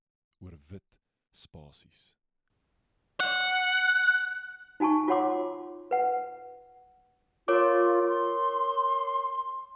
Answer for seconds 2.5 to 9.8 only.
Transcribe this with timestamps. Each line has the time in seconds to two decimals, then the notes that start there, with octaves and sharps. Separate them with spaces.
3.20 F#5
4.80 D#4 F#4 G#5 A5 C#6
5.08 F4 F#4 C#5 F#5 C6 D6
5.91 B4 F#5
7.48 F4 A#4 C#5 D6
8.09 C6